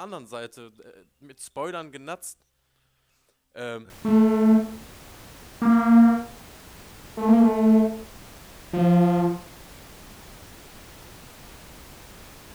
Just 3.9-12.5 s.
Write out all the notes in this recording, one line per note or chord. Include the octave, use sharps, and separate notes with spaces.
A3
A#3
A3
A#3
A3
F3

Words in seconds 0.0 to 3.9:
anderen Seite äh, mit Spoilern genatzt. Ähm,